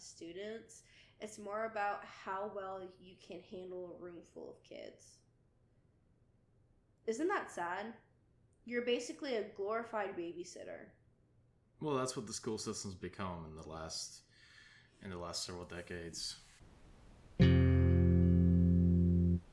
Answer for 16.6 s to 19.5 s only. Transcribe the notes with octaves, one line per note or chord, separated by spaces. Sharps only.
F2 C3 F3